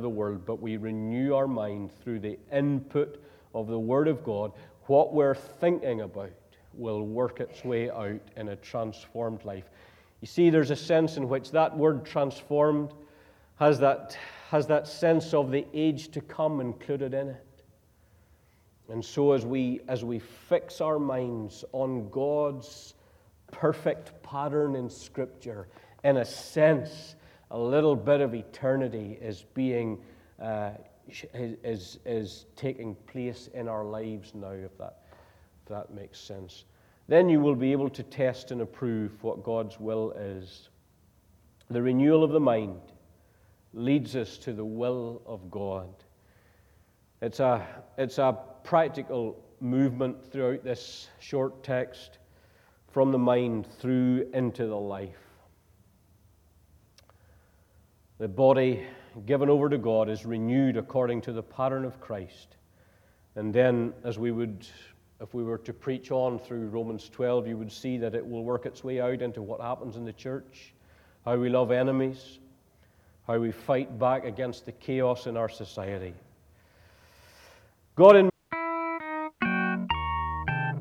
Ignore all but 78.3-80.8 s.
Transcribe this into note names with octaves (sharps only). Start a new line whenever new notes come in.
E4
D#4
F#3 A#3 F#4 G5
D#2 A#5 C#6
C3 D#3 G5 A5